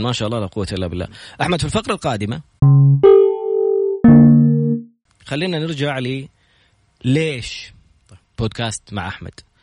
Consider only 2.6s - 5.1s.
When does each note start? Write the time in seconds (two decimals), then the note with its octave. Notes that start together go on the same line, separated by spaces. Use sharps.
2.62 C#3
3.03 G4 A4
4.04 D3 A#3